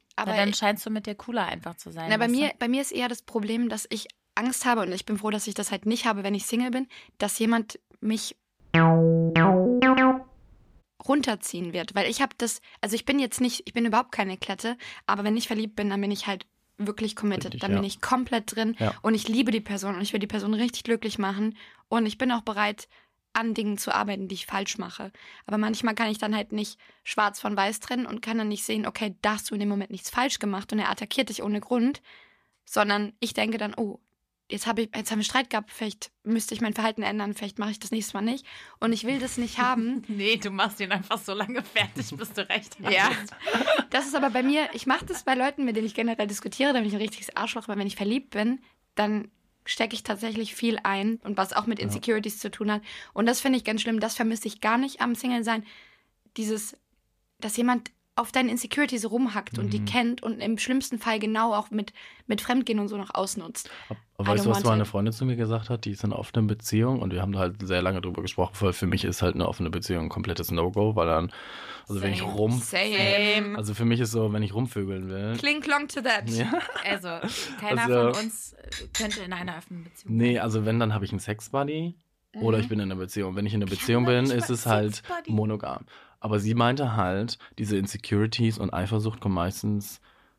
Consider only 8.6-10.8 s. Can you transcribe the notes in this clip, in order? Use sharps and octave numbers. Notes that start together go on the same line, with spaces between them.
E3
E3
G3
F#3
B3
C4
C4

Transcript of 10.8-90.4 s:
runterziehen wird, weil ich habe das, also ich bin jetzt nicht, ich bin überhaupt keine Klette, aber wenn ich verliebt bin, dann bin ich halt wirklich committed, Richtig, dann ja. bin ich komplett drin Ja. und ich liebe die Person und ich will die Person richtig glücklich machen und ich bin auch bereit, an Dingen zu arbeiten, die ich falsch mache. Aber manchmal kann ich dann halt nicht schwarz von weiß trennen und kann dann nicht sehen, okay, da hast du in dem Moment nichts falsch gemacht und er attackiert dich ohne Grund, sondern ich denke dann, oh, jetzt habe ich, jetzt haben wir Streit gehabt, vielleicht müsste ich mein Verhalten ändern, vielleicht mache ich das nächste Mal nicht. Und ich will das nicht haben. Nee, du machst ihn einfach so lange fertig, bis du recht hast. Ja. Das ist aber bei mir, ich mache das bei Leuten, mit denen ich generell diskutiere, da bin ich ein richtiges Arschloch, aber wenn ich verliebt bin, dann stecke ich tatsächlich viel ein und was auch mit Insecurities zu tun hat. Und das finde ich ganz schlimm, das vermisse ich gar nicht am Single sein. Dieses, dass jemand auf deinen Insecurities rumhackt und Mhm. die kennt und im schlimmsten Fall genau auch mit, mit Fremdgehen und so noch ausnutzt. Aber weißt du, was meine. Freundin zu mir gesagt hat? Die ist in einer offenen Beziehung und wir haben da halt sehr lange drüber gesprochen, weil für mich ist halt eine offene Beziehung ein komplettes No-Go, weil dann, also wenn ich rum, Same. also für mich ist so, wenn ich rumvögeln will. Kling klong to that. Ja. Also, keiner Also- von uns äh, könnte in einer offenen Beziehung Nee, also wenn, dann habe ich einen Sex-Buddy oder ich bin in einer Beziehung. Wenn ich in einer Beziehung bin, ist es halt monogam. Aber sie meinte halt, diese Insecurities und Eifersucht kommen meistens,